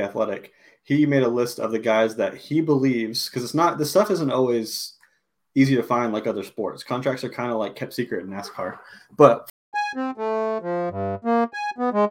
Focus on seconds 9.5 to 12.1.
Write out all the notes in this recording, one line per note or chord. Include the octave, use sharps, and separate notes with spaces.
G#5
C4
A3
F3
G2
A#3
G#5
B3
G#3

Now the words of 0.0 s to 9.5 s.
Athletic he made a list of the guys that he believes because it's not this stuff isn't always easy to find like other sports. Contracts are kind of like kept secret in NASCAR. But